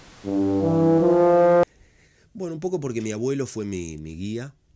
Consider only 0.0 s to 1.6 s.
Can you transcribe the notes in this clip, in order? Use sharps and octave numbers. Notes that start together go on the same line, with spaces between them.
G2
E3
F3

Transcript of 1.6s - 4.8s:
Bueno, un poco porque mi abuelo fue mi, mi guía